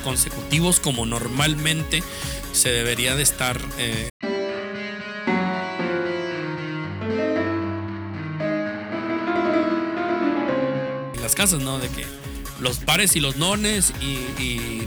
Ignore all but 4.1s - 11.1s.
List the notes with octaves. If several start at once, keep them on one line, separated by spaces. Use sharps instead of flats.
G3 E4
G#3
G#3
G#3
E3 F#3
E4
E3 F3
E4
D#3
D#3
G2
A3
C4
D#4
G2 E4
G2
G2
D#3
G#3 D#4
A2
B3 E4
E4
G#3
F4
E4
B3 D#4
E4
G#3
B3 F4
E4
G#3 D4
C#4
C#3 C4
C#3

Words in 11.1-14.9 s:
en las casas, ¿no? De que los pares y los nones y, y